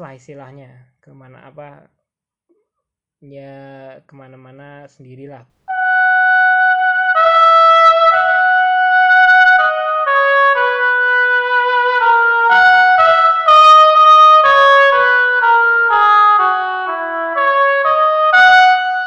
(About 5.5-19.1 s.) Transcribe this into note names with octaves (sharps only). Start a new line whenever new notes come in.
F#5
E5
F#5
D#5
C#5
B4
A#4
F#5
E5
D#5
D#5
C#5
B4
A#4
G#4
F#4
E4
C#5
D#5
F#5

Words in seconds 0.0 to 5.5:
lah istilahnya. Ke mana apa ya ke mana-mana sendirilah